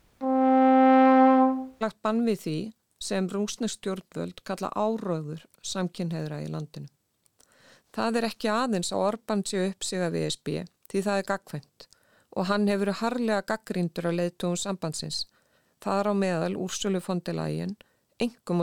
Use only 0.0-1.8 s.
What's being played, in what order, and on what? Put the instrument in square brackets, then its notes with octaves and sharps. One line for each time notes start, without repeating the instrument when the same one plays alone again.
[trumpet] C4